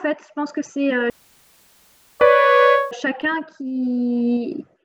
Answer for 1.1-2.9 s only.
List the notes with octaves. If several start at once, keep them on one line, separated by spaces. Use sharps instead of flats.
B4 C#5 D5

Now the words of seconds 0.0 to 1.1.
fait. Je pense que c'est euh,